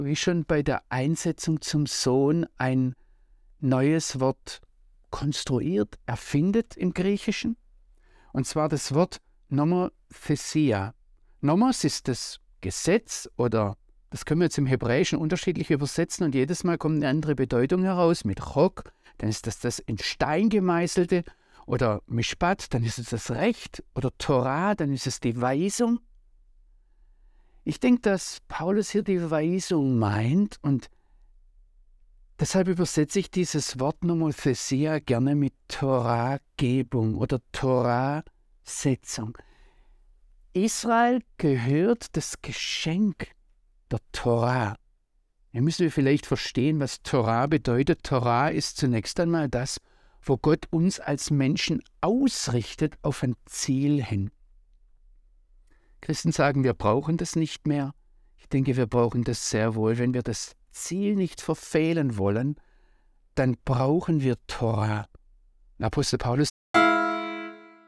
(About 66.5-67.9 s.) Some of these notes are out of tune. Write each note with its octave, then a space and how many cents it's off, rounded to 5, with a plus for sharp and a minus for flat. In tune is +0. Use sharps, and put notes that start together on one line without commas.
G#3 +30 E4 +0 F5 +0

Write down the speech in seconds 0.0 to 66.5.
wie schon bei der Einsetzung zum Sohn, ein neues Wort konstruiert, erfindet im Griechischen. Und zwar das Wort Nomothesia. Nomos ist das Gesetz oder das können wir jetzt im Hebräischen unterschiedlich übersetzen und jedes Mal kommt eine andere Bedeutung heraus. Mit Chok, dann ist das das in Stein gemeißelte oder Mishpat, dann ist es das Recht oder Torah, dann ist es die Weisung. Ich denke, dass Paulus hier die Weisung meint und deshalb übersetze ich dieses Wort Nomothesia gerne mit Torah-Gebung oder Torah-Setzung. Israel gehört das Geschenk der Torah. Hier müssen wir vielleicht verstehen, was Torah bedeutet. Torah ist zunächst einmal das, wo Gott uns als Menschen ausrichtet auf ein Ziel hin. Christen sagen, wir brauchen das nicht mehr. Ich denke, wir brauchen das sehr wohl. Wenn wir das Ziel nicht verfehlen wollen, dann brauchen wir Torah. Apostel Paulus